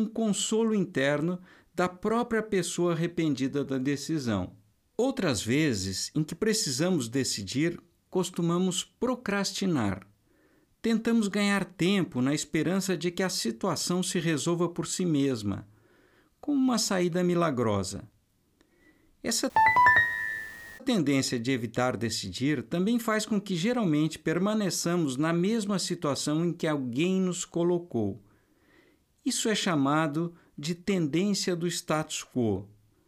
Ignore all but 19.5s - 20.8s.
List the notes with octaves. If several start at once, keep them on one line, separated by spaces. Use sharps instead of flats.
A5
B6
B5
A6
A#6